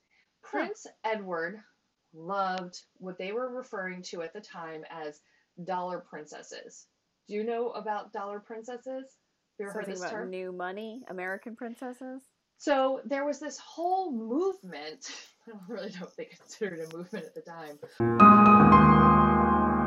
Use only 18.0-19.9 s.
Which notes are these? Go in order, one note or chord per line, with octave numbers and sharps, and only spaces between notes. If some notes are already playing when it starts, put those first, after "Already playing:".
Already playing: A#2
G#3 D#6
D#6
D#2
C6